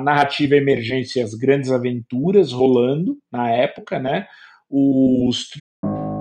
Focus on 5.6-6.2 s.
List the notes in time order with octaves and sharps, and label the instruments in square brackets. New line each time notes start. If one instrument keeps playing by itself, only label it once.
[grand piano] G#1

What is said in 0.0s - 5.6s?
a narrativa emergência, as grandes aventuras rolando na época, né? Os,